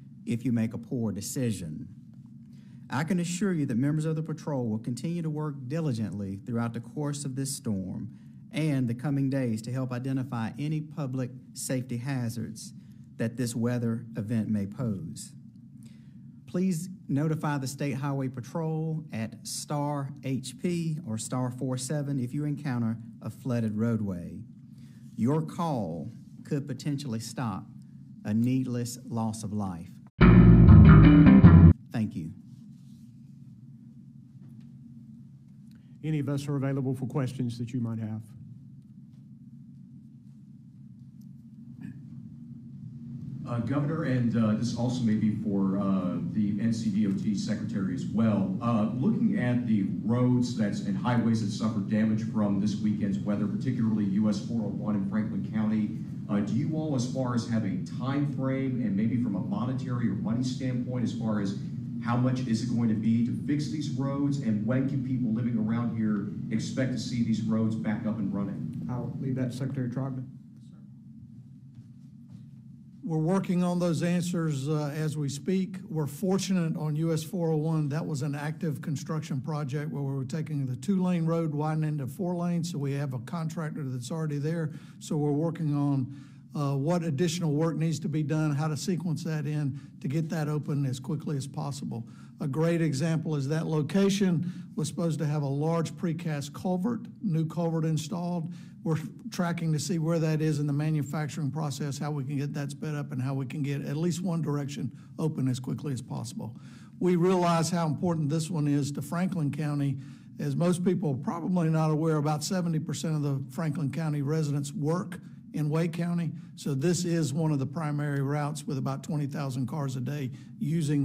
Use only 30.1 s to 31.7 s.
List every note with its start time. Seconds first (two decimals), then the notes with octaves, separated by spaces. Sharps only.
30.21 A1 A#2 F3 F#3
30.68 D#2 G#2
30.85 A1 D#3 G3
31.03 E3 B3 D4
31.26 G3 C4
31.43 F2 D#3 E3 A#3